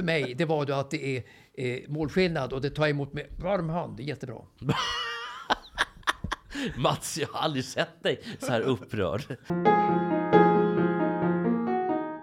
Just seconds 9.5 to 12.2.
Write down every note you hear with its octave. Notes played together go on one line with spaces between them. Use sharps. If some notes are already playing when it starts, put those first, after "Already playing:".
Already playing: F3
G#3 G#4
F3
D#4
F3 G#4
G#3
F3
D#4
F3
A#3
F#4
D#4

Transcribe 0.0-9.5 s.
mig, det var då att det är eh, målskillnad och det tar emot med varm hand. Det är jättebra. Mats, jag har aldrig sett dig så här upprörd.